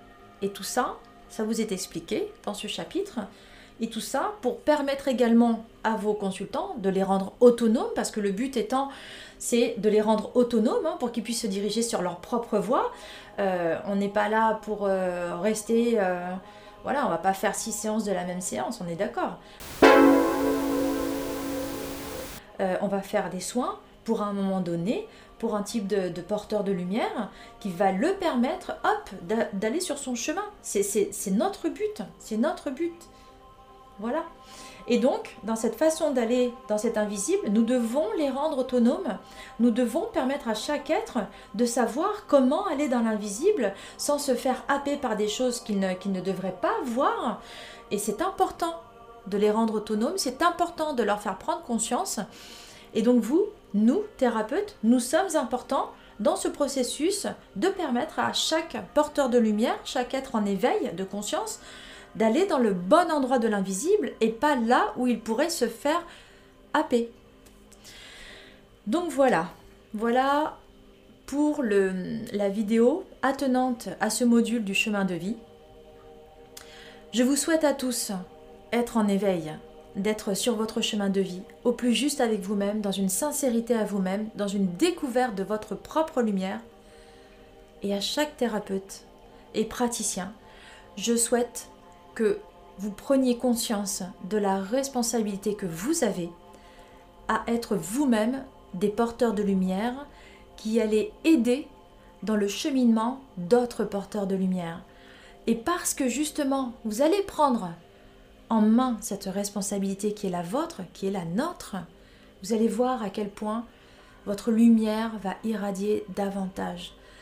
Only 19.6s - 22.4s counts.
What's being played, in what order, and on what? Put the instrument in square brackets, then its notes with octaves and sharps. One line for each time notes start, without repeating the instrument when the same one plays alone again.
[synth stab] C#4 E4 F#4 A4 B4 C5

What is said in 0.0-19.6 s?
Et tout ça, ça vous est expliqué dans ce chapitre Et tout ça pour permettre également à vos consultants de les rendre autonomes, parce que le but étant, c'est de les rendre autonomes hein, pour qu'ils puissent se diriger sur leur propre voie. Euh, on n'est pas là pour euh, rester... Euh, voilà, on va pas faire six séances de la même séance, on est d'accord.